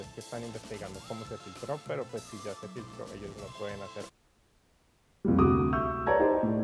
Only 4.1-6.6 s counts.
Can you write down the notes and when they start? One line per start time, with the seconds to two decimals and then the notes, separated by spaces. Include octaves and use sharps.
5.25 F2 A#2 G3
5.38 D2 C3 F#4 D6 D#6
5.73 E5 C#6 E6 G6
6.06 B4 C#5 D5 A5 A#5 G#6
6.19 D#4 G4 C5 D5
6.43 A2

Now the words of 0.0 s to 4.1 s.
es que están investigando cómo se filtró, pero pues si ya se filtró, ellos no pueden hacer